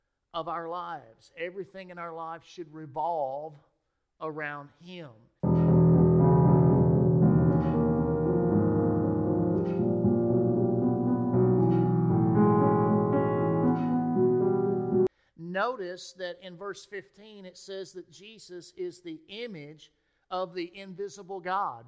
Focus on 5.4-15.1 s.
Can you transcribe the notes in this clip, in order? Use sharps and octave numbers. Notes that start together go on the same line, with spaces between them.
E1
E1
E1
C#3
E1
E1
E1
D#2
C#4
A#3
A#3
F3
G#2
A#3
C#4
F3
G3
A#2
A#2
B1
G3
B3
B3
B1
E3
E3
A2
G#3
C#4
G#3
C#4
E3
B3
B3
B2
G3
G3
B2